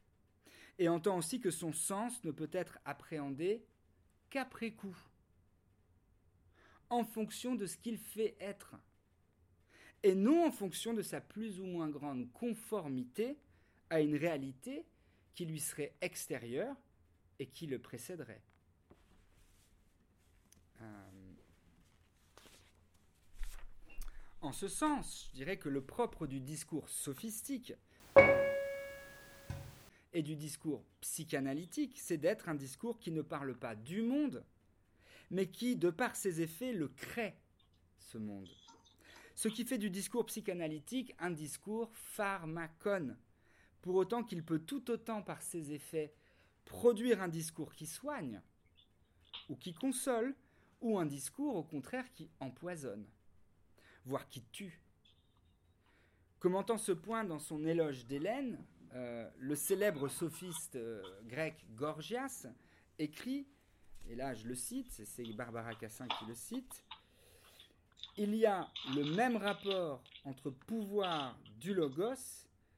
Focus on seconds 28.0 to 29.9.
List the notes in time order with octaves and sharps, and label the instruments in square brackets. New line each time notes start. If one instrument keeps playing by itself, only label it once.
[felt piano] C#5 C#7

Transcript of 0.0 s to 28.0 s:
Et entend aussi que son sens ne peut être appréhendé qu'après coup, en fonction de ce qu'il fait être, et non en fonction de sa plus ou moins grande conformité à une réalité qui lui serait extérieure et qui le précéderait. Euh, En ce sens, je dirais que le propre du discours sophistique